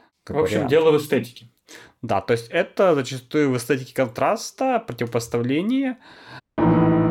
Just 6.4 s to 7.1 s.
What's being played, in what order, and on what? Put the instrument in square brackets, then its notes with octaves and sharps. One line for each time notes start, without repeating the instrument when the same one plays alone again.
[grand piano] A#1 A2 E3 D#4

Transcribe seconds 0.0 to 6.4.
В общем, вариант. дело в эстетике. Да, то есть это зачастую в эстетике контраста, противопоставления.